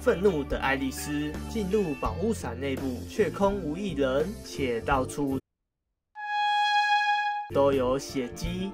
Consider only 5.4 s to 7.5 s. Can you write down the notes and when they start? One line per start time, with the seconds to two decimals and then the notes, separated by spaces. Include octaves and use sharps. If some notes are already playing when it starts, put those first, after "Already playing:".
6.18 G#5